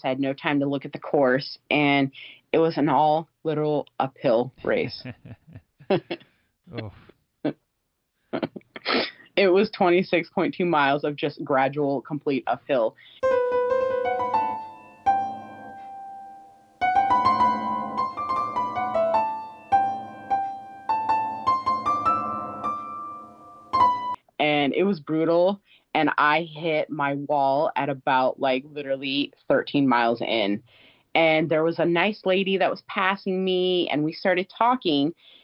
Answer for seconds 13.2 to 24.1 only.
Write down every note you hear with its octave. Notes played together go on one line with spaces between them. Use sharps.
C5
B4
B4
C5
C5
B4
F#5
B5
A5
G5
F#5
G5
B5
C6
B5
C6
D6
C6
D6
B5
F#5
E5
A5
G5
G5
A5
A5
C6
C6
D6
E6
D6
C6
B5